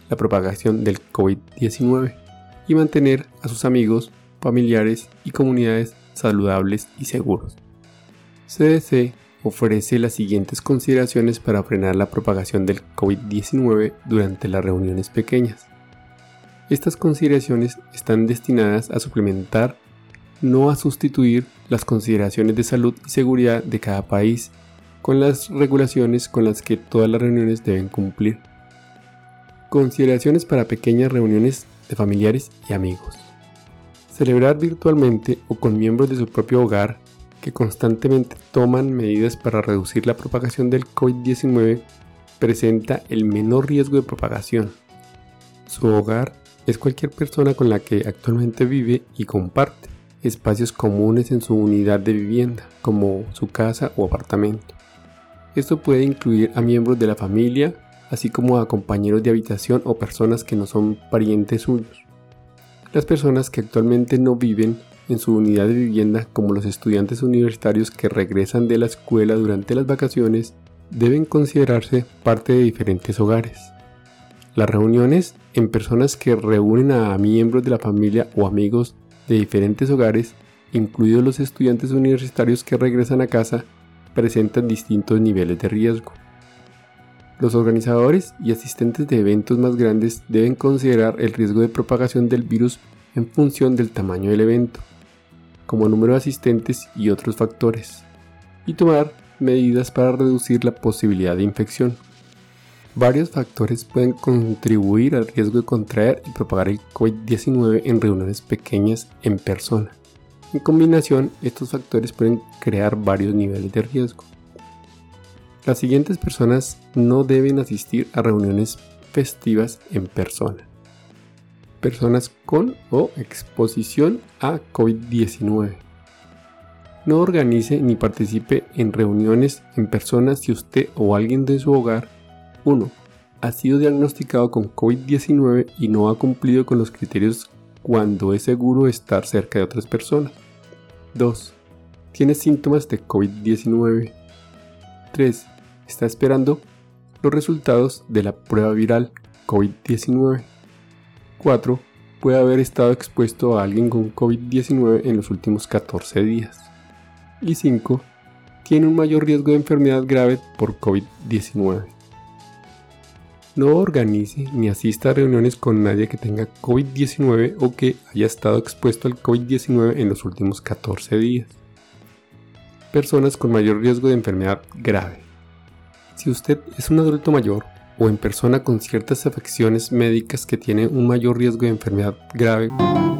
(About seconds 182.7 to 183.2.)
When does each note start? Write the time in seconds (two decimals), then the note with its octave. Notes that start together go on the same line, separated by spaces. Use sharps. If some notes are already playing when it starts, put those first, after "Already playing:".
Already playing: C3
182.79 D2 F4
182.95 E4